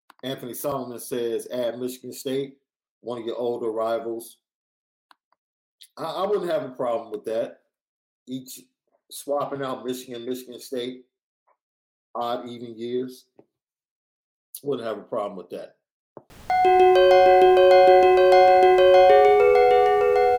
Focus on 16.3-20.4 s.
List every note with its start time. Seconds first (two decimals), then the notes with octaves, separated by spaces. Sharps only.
16.50 F#5
16.65 F#4
16.80 F#4
16.95 C#5
17.11 F#5
17.26 F#4
17.42 F#4
17.57 C#5
17.71 F#5
17.88 F#4
18.03 F#4
18.17 C#5
18.32 F#5
18.48 F#4
18.63 F#4
18.78 C#5
18.94 F#5
19.10 G#4
19.25 G#4
19.40 B4
19.55 F#5
19.71 G#4
19.86 G#4
20.01 B4
20.16 F#5